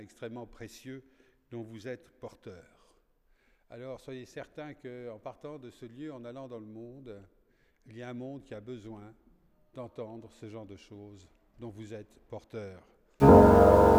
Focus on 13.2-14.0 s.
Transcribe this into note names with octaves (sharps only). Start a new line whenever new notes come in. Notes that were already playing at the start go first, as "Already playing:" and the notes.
Already playing: C#2 C#3 A#3
F#1
D#3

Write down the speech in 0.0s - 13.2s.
extrêmement précieux dont vous êtes porteurs. Alors soyez certains qu'en partant de ce lieu, en allant dans le monde, il y a un monde qui a besoin d'entendre ce genre de choses dont vous êtes porteurs.